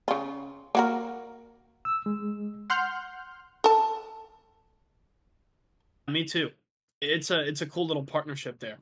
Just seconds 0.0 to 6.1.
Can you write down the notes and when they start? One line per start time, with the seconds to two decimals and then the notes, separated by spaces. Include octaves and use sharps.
0.08 C#3 F4
0.75 A#3 F#4 A#4
1.85 E6
2.06 G#3
2.70 F#5 C6 F6 G6
3.64 A4 A5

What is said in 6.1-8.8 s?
Me too. It's a it's a cool little partnership there.